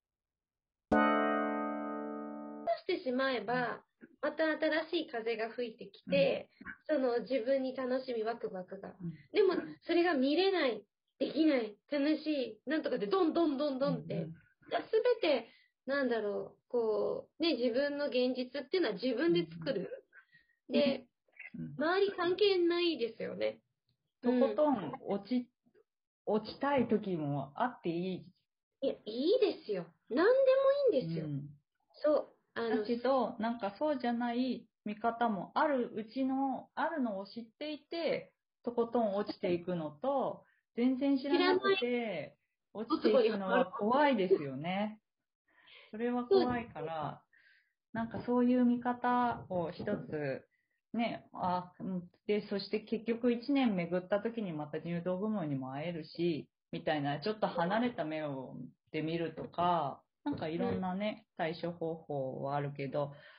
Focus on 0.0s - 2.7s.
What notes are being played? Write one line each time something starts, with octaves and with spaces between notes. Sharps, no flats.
A3 D4 A4 C5 D#5 F#5